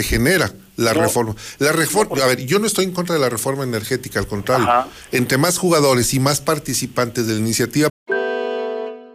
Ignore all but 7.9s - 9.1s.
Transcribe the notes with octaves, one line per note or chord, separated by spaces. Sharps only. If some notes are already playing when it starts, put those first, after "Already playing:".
A3 B3 G4 G6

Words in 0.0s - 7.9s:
genera la reforma. La reforma, a ver, yo no estoy en contra de la reforma energética, al contrario. Entre más jugadores y más participantes de la iniciativa